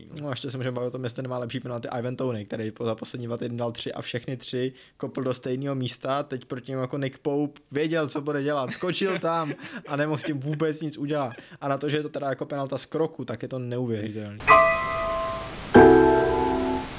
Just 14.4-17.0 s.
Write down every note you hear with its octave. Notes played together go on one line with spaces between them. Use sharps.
E5 C6 D6 D#6 B6 D#7
C2 E4 F#4 A4 G#5 G6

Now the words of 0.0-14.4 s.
No. no. a ještě se můžeme bavit o tom, jestli nemá lepší penalty Ivan Tony, který za poslední dva týdny dal tři a všechny tři kopl do stejného místa, teď proti němu jako Nick Pope věděl, co bude dělat, skočil tam a nemohl s tím vůbec nic udělat. A na to, že je to teda jako penalta z kroku, tak je to neuvěřitelné.